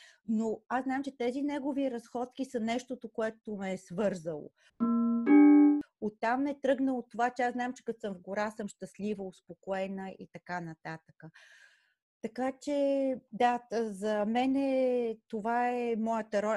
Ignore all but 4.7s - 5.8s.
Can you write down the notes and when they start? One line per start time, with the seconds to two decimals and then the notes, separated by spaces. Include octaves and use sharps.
4.80 A#3
5.26 D4 G4